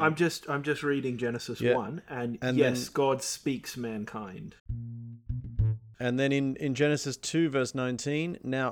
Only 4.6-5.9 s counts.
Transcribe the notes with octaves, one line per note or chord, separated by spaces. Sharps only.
A#2
B2
A#2
A2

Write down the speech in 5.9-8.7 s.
And then in, in Genesis 2, verse 19, now